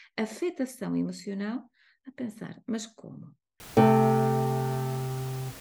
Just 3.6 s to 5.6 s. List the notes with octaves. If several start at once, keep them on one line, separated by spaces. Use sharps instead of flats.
C3 A3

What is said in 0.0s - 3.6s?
afetação emocional, a pensar: Mas como?